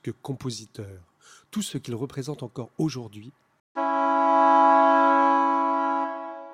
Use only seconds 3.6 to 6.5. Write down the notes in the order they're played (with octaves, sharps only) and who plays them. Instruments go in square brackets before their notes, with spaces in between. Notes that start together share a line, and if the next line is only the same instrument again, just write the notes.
[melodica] C#4 E4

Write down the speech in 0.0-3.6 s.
que compositeur, tout ce qu'il représente encore aujourd'hui